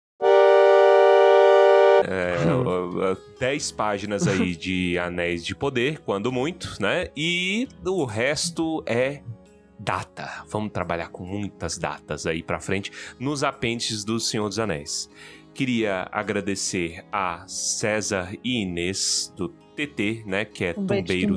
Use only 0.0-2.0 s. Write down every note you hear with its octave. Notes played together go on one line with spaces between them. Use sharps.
G4 A#4 D5 F#5